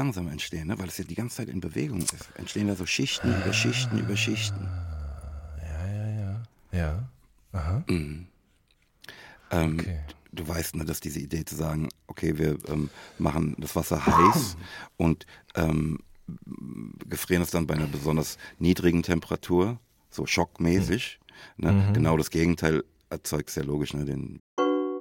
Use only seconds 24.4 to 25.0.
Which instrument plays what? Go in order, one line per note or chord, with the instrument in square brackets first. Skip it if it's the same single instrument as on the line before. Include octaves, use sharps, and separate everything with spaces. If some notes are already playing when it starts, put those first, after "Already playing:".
[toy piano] D4 F#4 B4 F#5 C#6